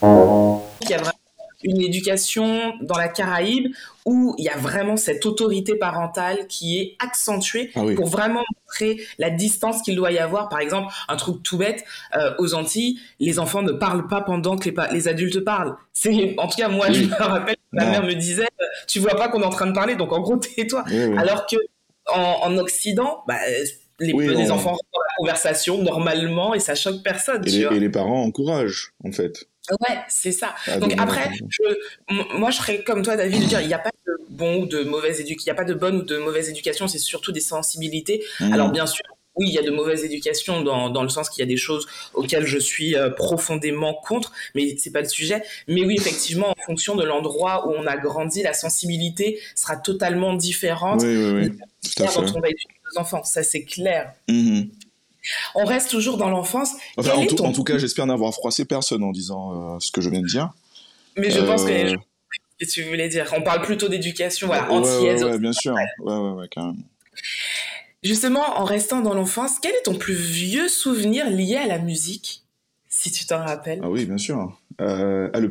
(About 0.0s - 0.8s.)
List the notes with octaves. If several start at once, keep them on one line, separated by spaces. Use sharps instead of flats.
G#2
F#2
G#2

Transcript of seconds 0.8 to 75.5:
qu'il y a vraiment une éducation dans la Caraïbe où il y a vraiment cette autorité parentale qui est accentuée ah pour vraiment montrer la distance qu'il doit y avoir. Par exemple, un truc tout bête, euh, aux Antilles, les enfants ne parlent pas pendant que les, les adultes parlent. C'est, en tout cas, moi, je me rappelle, ma mère me disait, tu vois pas qu'on est en train de parler, donc en gros, tais-toi. Alors que en, Occident, bah, les, les enfants rentrent dans la conversation normalement et ça choque personne. et les parents encouragent, en fait. Ouais, c'est ça. Ah, Donc après, moi je serais comme toi, David, de dire il n'y a pas de bon ou de mauvaise éducation, il n'y a pas de bonne ou de mauvaise éducation, c'est surtout des sensibilités. Mmh. Alors bien sûr, oui, il y a de mauvaises éducations dans, dans le sens qu'il y a des choses auxquelles je suis euh, profondément contre, mais c'est pas le sujet. Mais oui, effectivement, en fonction de l'endroit où on a grandi, la sensibilité sera totalement différente. Oui, oui, oui. Tout à fait. Quand on va éduquer nos enfants, ça c'est clair. Mhm. On reste toujours dans l'enfance. Enfin, en, tout, ton- en tout cas, j'espère n'avoir froissé personne en disant euh, ce que je viens de dire. Mais je pense que les Euh, gens ce que tu voulais dire. On parle plutôt d'éducation, voilà, ouais, ouais, ouais, bien sûr. Ouais, ouais, ouais, carrément. Justement, en restant dans l'enfance, quel est ton plus vieux souvenir lié à la musique, si tu t'en rappelles? Ah oui, bien sûr. Euh, ah, le